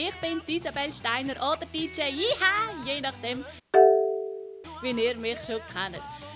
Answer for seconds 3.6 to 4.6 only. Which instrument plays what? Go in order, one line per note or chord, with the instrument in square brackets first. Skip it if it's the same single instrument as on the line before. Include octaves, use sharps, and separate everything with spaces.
[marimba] G4 A4 E5 F#5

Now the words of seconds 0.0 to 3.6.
Ich bin Isabel Steiner oder DJ Jiha, je nachdem,